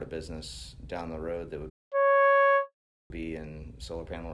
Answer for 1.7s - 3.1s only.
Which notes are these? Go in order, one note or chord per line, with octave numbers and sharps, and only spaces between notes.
C#5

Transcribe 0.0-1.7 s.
business down the road that would